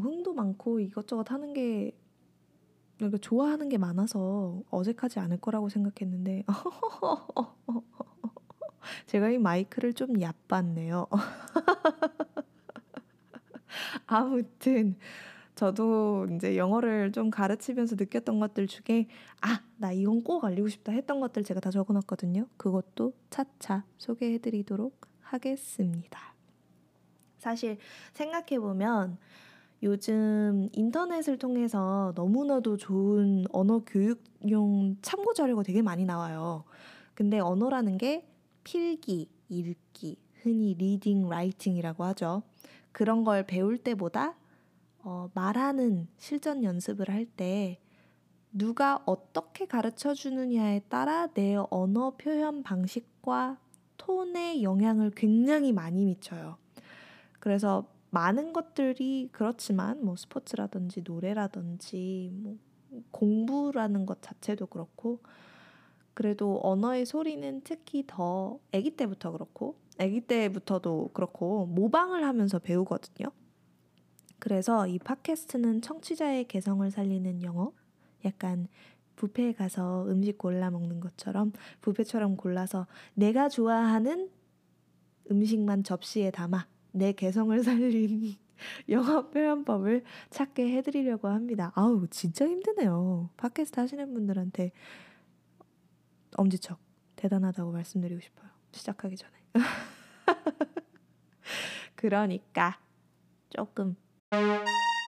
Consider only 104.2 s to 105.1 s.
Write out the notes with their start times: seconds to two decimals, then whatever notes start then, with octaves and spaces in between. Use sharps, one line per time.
104.32 G#3
104.66 A#5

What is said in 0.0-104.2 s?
흥도 많고 이것저것 하는 게 그러니까 좋아하는 게 많아서 어색하지 않을 거라고 생각했는데 제가 이 마이크를 좀 얕봤네요. 아무튼 저도 이제 영어를 좀 가르치면서 느꼈던 것들 중에 아, 나 이건 꼭 알리고 싶다 했던 것들 제가 다 적어 놨거든요. 그것도 차차 소개해 드리도록 하겠습니다. 사실 생각해 보면 요즘 인터넷을 통해서 너무나도 좋은 언어 교육용 참고 자료가 되게 많이 나와요. 근데 언어라는 게 필기, 읽기, 흔히 reading, writing이라고 하죠. 그런 걸 배울 때보다 어, 말하는 실전 연습을 할때 누가 어떻게 가르쳐 주느냐에 따라 내 언어 표현 방식과 톤에 영향을 굉장히 많이 미쳐요. 그래서 많은 것들이 그렇지만 뭐 스포츠라든지 노래라든지 뭐 공부라는 것 자체도 그렇고 그래도 언어의 소리는 특히 더 아기 때부터 그렇고 아기 때부터도 그렇고 모방을 하면서 배우거든요. 그래서 이 팟캐스트는 청취자의 개성을 살리는 영어 약간 뷔페에 가서 음식 골라 먹는 것처럼 뷔페처럼 골라서 내가 좋아하는 음식만 접시에 담아 내 개성을 살린 영어 표현법을 찾게 해드리려고 합니다. 아우, 진짜 힘드네요. 팟캐스트 하시는 분들한테 엄지척 대단하다고 말씀드리고 싶어요. 시작하기 전에. 그러니까 조금